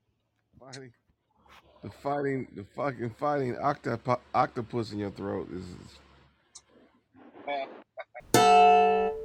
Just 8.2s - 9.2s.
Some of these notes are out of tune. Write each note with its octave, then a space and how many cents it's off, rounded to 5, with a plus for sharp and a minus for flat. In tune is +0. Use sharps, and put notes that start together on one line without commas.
G3 -5 A4 +0 F5 +45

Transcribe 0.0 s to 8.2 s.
Fighting, the fighting, the fucking fighting octop- octopus in your throat is.